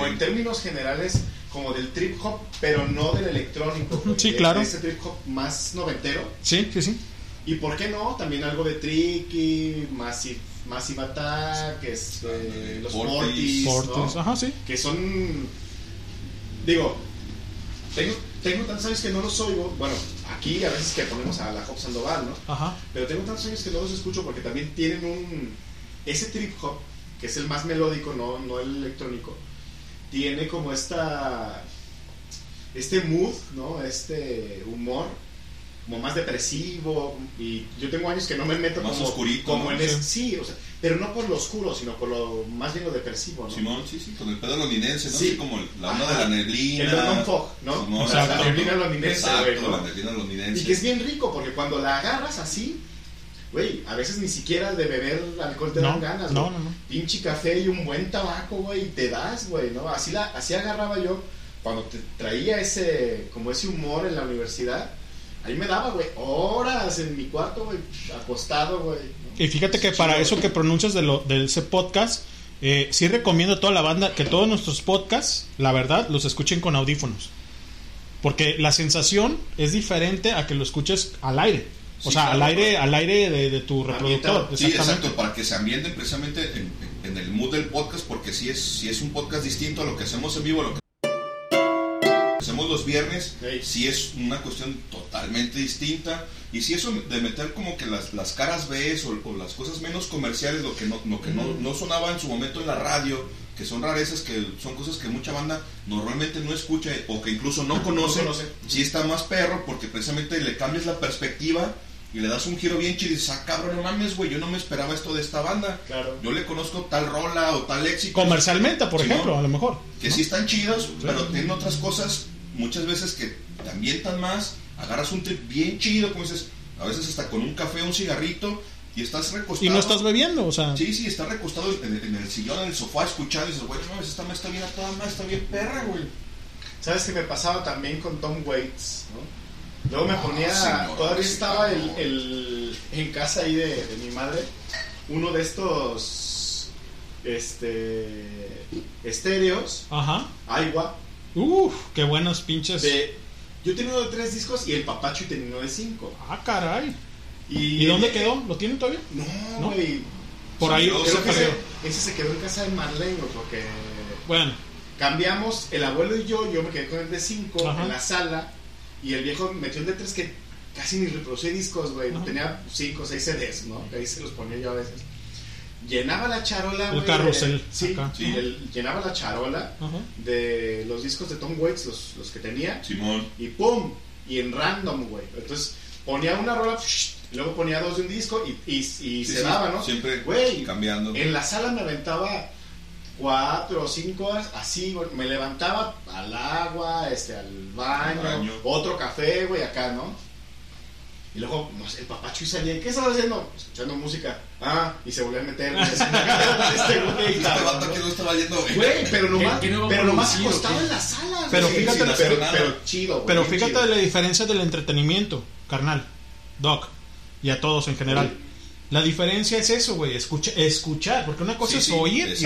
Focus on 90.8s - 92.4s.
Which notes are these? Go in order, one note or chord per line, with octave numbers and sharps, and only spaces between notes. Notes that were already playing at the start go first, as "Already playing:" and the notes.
D5
E4 C#5 F5
G4 E5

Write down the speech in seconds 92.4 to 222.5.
hacemos los viernes, sí es una cuestión totalmente distinta. Y si eso de meter como que las, las caras B o, o las cosas menos comerciales, lo que, no, lo que no, no sonaba en su momento en la radio, que son rarezas, que son cosas que mucha banda normalmente no escucha o que incluso no conoce, conoce. sí está más perro, porque precisamente le cambias la perspectiva y le das un giro bien chido y dices, ah, cabrón, no mames, güey, yo no me esperaba esto de esta banda. Claro. Yo le conozco tal rola o tal éxito. Comercialmente, por Sí, ejemplo, ¿no? a lo mejor. Que sí están chidos, pero tienen otras cosas muchas veces que te ambientan más. Agarras un trip bien chido, como dices, a veces hasta con un café, un cigarrito, y estás recostado. Y no estás bebiendo, o sea. Sí, sí, estás recostado en, en el sillón, en el sofá, escuchando, y dices, güey, no, esta más está bien a toda madre, está bien perra, güey. ¿Sabes qué me pasaba también con Tom Waits? ¿no? Luego me ponía, señor, todavía estaba el, en casa ahí de, de mi madre, uno de estos este estéreos, Ajá. agua. Uf, qué buenos pinches. De, yo tenía uno de tres discos y el papacho tenía uno de cinco. Ah, caray. ¿Y, ¿Y dónde quedó? ¿Lo tienen todavía? No, ¿No? güey. Por ahí Creo se que ese, se quedó en casa de Marlene, porque Bueno, cambiamos el abuelo y yo, yo me quedé con el de 5 Ajá. en la sala y el viejo metió el de 3 que casi ni reproducía discos, güey. Tenía 5 o 6 CDs, ¿no? Que ahí se los ponía yo a veces. Llenaba la charola, El güey, carrusel, Sí, acá. sí, el- llenaba la charola Ajá. de los discos de Tom Waits, los, los que tenía. Simón. Y pum, y en random, güey. Entonces ponía una rola, luego ponía dos de un disco y, y, y Sí, se sí, daba, ¿no? Siempre Güey, cambiando. en la sala me aventaba cuatro o cinco horas, así, güey. Me levantaba al agua, este, al baño, Baño. otro café, güey, acá, ¿no? Y luego, no sé, el papacho y salía, ¿qué estás haciendo? Escuchando música. Ah, y se volvió a meter. güey, este güey, Este cabrón, vato que no estaba yendo, güey. Güey, pero nomás, ¿Qué- qué no va a pero nomás acostado qué? en la sala. Pero güey. fíjate- pero, pero chido, güey. Pero fíjate chido. la diferencia del entretenimiento, carnal, Doc, y a todos en general. La diferencia es eso, güey, escucha, escuchar, porque una cosa Sí, es sí, oír y